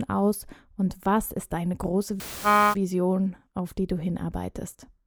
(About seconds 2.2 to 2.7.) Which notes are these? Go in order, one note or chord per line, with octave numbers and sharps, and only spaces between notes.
G#3